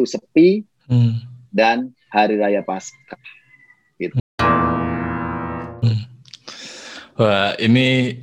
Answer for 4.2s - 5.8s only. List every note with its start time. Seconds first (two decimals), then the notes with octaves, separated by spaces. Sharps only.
4.39 F1 E2 A#2